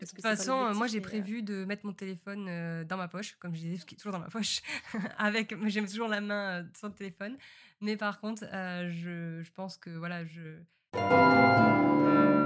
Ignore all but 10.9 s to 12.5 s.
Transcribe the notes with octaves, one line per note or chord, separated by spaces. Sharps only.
G2 A#4 F5
E2 C3 E3 B4 F5
D2 A2
D2 G3 B3 E4
G3 A3 D#4